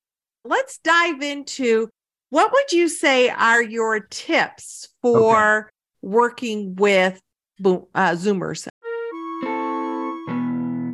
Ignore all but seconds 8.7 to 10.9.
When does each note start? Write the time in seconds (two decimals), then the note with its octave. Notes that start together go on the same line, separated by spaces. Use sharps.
8.84 A#4
9.11 E4 C#6
9.43 C4 A4
10.27 B2 E3 B3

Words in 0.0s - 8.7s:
Let's dive into what would you say are your tips for okay. working with boom, uh, Zoomers?